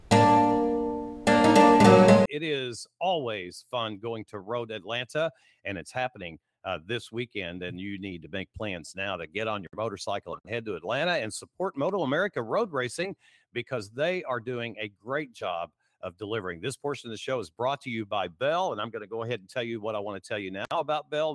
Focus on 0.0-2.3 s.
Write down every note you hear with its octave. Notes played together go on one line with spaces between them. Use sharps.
A#3 D4
A#3 D4
D#4
A#3 D4
G#3
F#3 A#3
G#3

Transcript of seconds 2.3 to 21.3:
It is always fun going to Road Atlanta, and it's happening uh, this weekend, and you need to make plans now to get on your motorcycle and head to Atlanta and support Moto America Road Racing because they are doing a great job of delivering. This portion of the show is brought to you by Bell, and I'm going to go ahead and tell you what I want to tell you now about Bell.